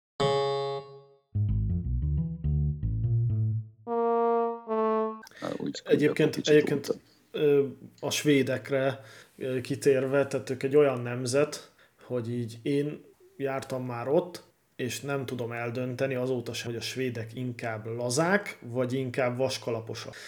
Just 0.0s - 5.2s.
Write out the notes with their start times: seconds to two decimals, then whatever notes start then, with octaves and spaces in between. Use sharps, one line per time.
0.20 C#3
1.35 G#2
1.49 G#1
1.69 F2
1.84 B1
2.02 D2
2.17 E3
2.44 D2
2.83 A1
3.04 A#2
3.30 A2
3.88 A#3
4.68 A3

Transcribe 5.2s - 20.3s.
Úgy, egyébként, kicsit egyébként untam a svédekre kitérve, tehát ők egy olyan nemzet, hogy így én jártam már ott, és nem tudom eldönteni azóta sem, hogy a svédek inkább lazák, vagy inkább vaskalaposak.